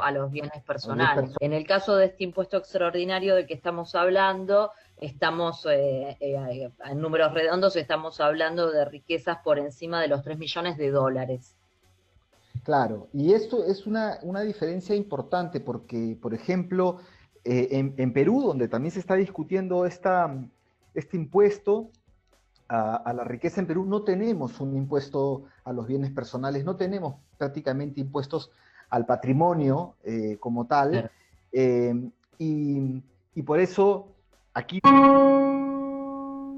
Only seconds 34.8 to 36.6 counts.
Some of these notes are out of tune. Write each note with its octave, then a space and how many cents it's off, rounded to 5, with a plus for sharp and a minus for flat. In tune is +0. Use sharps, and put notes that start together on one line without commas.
C#4 -20 C#6 +5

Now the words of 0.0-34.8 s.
a los bienes personales. En el caso de este impuesto extraordinario del que estamos hablando, estamos eh, eh, en números redondos, estamos hablando de riquezas por encima de los 3 millones de dólares. Claro, y esto es una, diferencia importante porque, por ejemplo, en, Perú, donde también se está discutiendo esta, este impuesto, a, la riqueza en Perú, no tenemos un impuesto a los bienes personales, no tenemos prácticamente impuestos al patrimonio eh, como tal, eh, y, por eso aquí